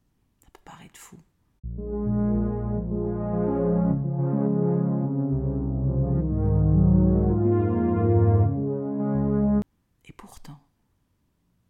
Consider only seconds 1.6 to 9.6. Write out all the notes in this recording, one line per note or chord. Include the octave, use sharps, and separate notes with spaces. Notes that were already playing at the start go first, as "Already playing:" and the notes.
A#1
G#3
G#3
A#2
G#3
A#1
A#1
A#1
F3
G#3
G#3
G#3
F3
C#4
C#4
C#4
C#3
F3
C#3
G#3
C#3
C#3
C#3
C#3
C3
C3
C2
C2
C2
C2
F3
C2
D#3
G#2
G#2
G#2
F#3
F#3
F#3
G#2
F4
A#3
F2
F4
F2
A#3
F2
A#3
C#3
G#3
G#3
C#3
G#3
C#2
C#2
G#3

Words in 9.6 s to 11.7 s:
Et pourtant,